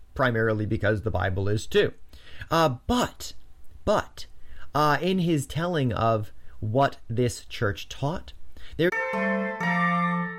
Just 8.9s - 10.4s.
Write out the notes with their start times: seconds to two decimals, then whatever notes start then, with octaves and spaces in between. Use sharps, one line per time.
8.92 A4 C5
9.13 G3 A3
9.60 F3 A4 F5 A#5 D6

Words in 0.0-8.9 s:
primarily because the Bible is too. Uh, but, but, uh, in his telling of what this church taught, there